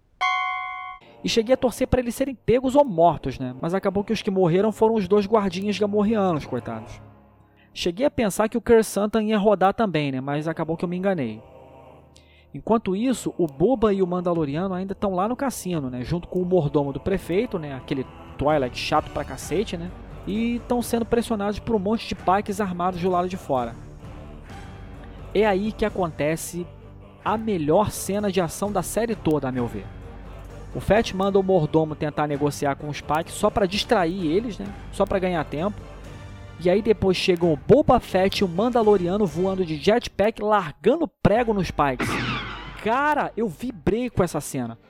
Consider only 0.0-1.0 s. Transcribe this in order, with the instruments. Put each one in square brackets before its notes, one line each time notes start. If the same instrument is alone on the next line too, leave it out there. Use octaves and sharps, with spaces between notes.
[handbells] F#5 C6 C#6 C7